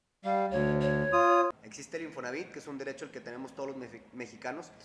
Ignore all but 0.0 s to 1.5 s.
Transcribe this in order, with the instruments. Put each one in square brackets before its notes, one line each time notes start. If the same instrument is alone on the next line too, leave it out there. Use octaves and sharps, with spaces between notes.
[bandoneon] G3 [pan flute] F5
[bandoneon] D2 [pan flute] C#5
[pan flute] C#5
[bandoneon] F4 D#6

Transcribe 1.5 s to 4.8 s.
Existe el Infonavit, que es un derecho el que tenemos todos los mexicanos.